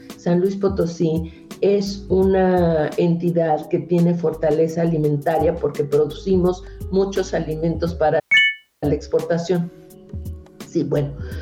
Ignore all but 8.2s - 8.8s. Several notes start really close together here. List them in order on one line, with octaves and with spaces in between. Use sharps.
C#7 A6 F#7